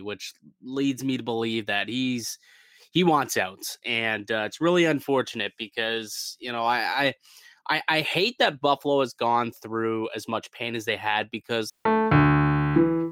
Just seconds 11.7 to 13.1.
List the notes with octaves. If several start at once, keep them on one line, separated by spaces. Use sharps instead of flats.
A3
D2
E3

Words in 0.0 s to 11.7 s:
Which leads me to believe that he's he wants out, and uh, it's really unfortunate because you know I, I I, I hate that Buffalo has gone through as much pain as they had because